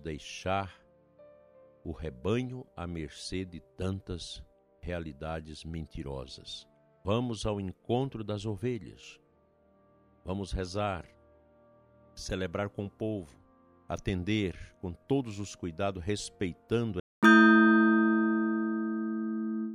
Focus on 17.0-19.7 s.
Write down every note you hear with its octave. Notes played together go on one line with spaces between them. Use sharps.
A3 E4 D#6 G6